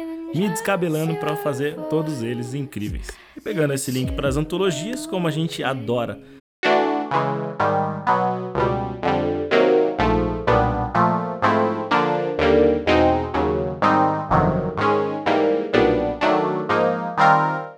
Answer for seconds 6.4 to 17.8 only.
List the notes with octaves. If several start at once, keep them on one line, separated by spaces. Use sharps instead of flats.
E3 A3 D4 F#4
C#3 E3 G#3
G#2 D#3 G3
B2 F#3 B3
C#2 B2 G3
F2 D3 G3
C3 D#3 F#3 A#3
A#1 G#2 F3 A3
B1 A#2 G3 B3 D4
A#2 F3 A3
G#2 F3 A3 C4 E4
D3 F3 A#3 D4
D#2 D3 G3 A#3
E2 B2 G#3 C4 D#4
D#2 C#3 F#3
G#2 D#3 G3 C4 D#4
G1 F2 C3 D#3 F#3
G#2 D#3 G#3 C#4
G#2 E3 G3 A#3
B1 A#2 G3 B3 D4
D#3 F#3 A3 D4
G#2 F3 A#3 D#4
D#3 G3 C4 F4 A#4